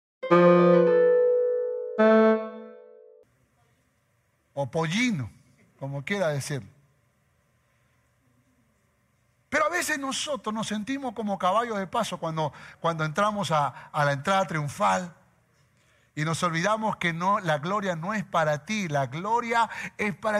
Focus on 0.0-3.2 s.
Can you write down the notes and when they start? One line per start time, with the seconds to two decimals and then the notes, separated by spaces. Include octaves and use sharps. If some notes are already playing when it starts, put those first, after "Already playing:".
0.23 C5
0.31 F3 D5
0.45 B4
0.59 D5
0.73 B4
0.87 A4
1.99 A3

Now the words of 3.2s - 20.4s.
O pollino, como quiera decir. Pero a veces nosotros nos sentimos como caballos de paso cuando, cuando entramos a, la entrada triunfal y nos olvidamos que no, la gloria no es para ti, la gloria es para